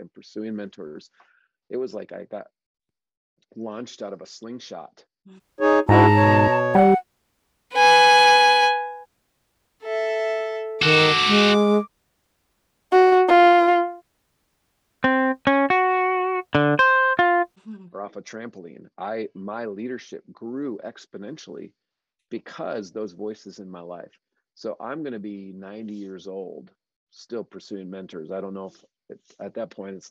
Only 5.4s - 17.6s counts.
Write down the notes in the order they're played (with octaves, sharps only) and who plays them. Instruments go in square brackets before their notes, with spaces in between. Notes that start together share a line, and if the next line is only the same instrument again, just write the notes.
[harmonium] D#4 G#4 C#5
[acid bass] G#2 [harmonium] D4 E4 F#4 [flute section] A5 A#5
[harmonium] B2 C#5
[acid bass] G3 [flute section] F#5
[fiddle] B4 G#5
[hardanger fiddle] A4 E5
[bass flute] D#3 [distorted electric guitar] F#4 A4 [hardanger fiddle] D6
[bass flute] G#3
[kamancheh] F#4
F4
[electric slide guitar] C4
C#4
F#4
D3
C5
F4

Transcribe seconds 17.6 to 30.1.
or off a trampoline. I my leadership grew exponentially because those voices in my life. So I'm going to be 90 years old, still pursuing mentors. I don't know if at that point it's